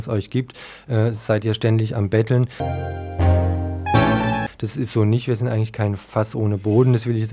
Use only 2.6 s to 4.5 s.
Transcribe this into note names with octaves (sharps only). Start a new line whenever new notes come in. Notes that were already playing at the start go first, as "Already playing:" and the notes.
Already playing: F2 C3 D#3 F5 G5
F2 C3 D#3
G#5
A#1 A2 E3 A3 C#4 G5 A5
A5
G#5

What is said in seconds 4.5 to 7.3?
Das ist so nicht, wir sind eigentlich kein Fass ohne Boden, das will ich jetzt